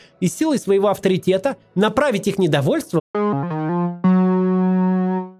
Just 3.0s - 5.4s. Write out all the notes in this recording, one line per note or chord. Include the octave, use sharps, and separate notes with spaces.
G#3
C#3
F3
D#3
F3
F#3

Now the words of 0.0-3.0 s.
и силой своего авторитета направить их недовольство